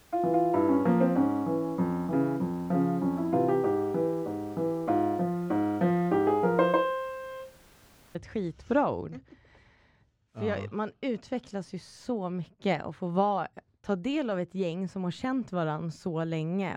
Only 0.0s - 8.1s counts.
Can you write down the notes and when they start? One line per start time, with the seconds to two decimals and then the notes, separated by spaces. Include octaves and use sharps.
0.13 F4
0.23 E3
0.34 F4
0.54 G2 E4
0.69 C#4
0.85 F3 A#3
1.00 C4
1.15 G#2 C#4
1.46 E3
1.78 F2
2.09 C#3 E3
2.40 F2
2.70 C#3 F3
3.01 F2 C#4
3.17 E4
3.32 C3 E3 F4
3.48 G4
3.63 G#2 G4
3.94 E3
4.25 G#2
4.57 E3
4.87 G#2 F4
5.19 F3
5.50 G#2
5.81 F3
6.11 G#2 G4
6.27 G#4
6.43 F3 A#4
6.59 C5
6.74 C5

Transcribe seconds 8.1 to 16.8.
ett skitbra ord. För jag, man utvecklas ju så mycket och får vara ta del av ett gäng som har känt varandra så länge